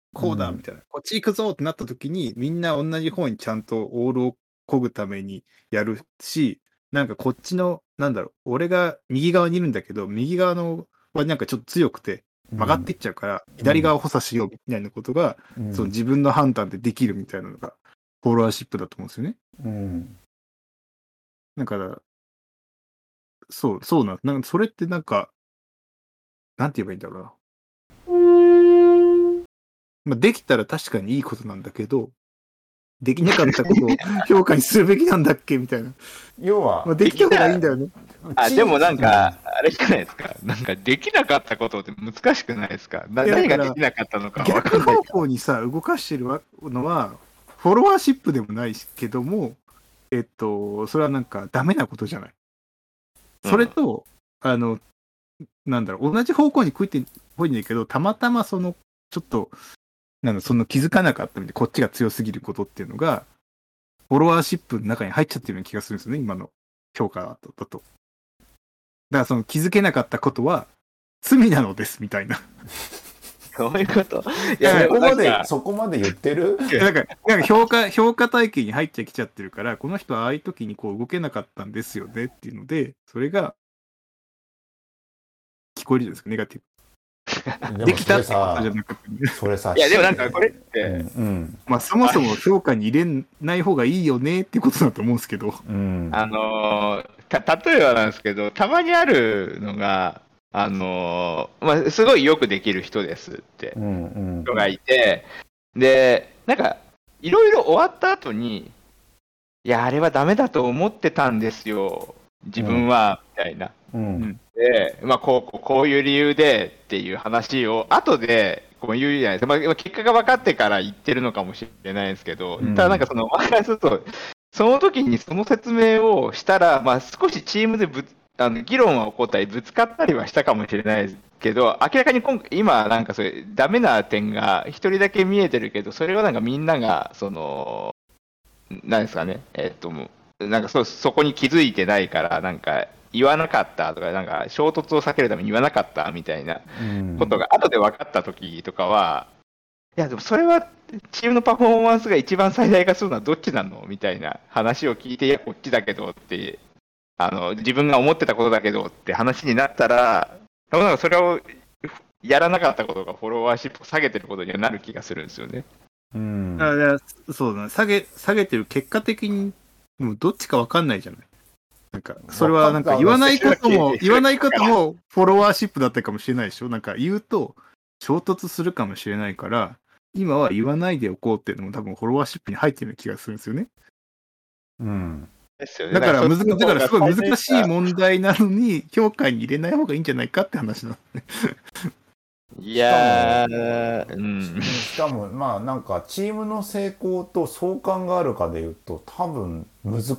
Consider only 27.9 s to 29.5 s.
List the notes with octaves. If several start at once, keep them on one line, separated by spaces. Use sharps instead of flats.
F4